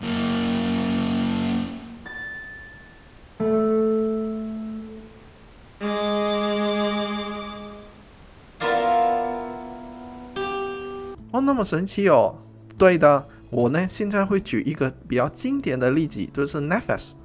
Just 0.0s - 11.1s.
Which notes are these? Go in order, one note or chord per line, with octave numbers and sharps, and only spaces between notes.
F#2 A#3
A6
A3
G#3 D6
B3 E4 F4 A#4 D5 F5
G4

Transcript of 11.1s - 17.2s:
哦，那么神奇哦！对的，我呢现在会举一个比较经典的例子，就是 Netflix。